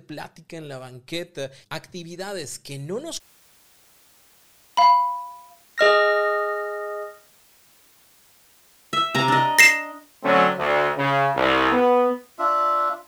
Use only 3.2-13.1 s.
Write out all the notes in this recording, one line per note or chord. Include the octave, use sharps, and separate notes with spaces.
F5 B5
G#4 D#5 F6 A#6
E5
C3 A#5
D4 D#5
A#6 C7 E7
D3 F#3 A3 C4 C#4
D2
C#3
C2
B3
D4 F4 E5